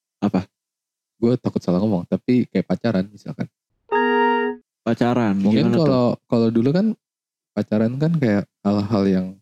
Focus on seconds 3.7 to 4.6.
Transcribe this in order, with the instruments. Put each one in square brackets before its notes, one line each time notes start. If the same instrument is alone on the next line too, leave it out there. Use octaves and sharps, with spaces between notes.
[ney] B3 [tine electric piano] G#4 G#6 [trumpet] A#4 [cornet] A#5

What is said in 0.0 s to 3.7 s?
Apa? Gue takut salah ngomong. Tapi kayak pacaran misalkan.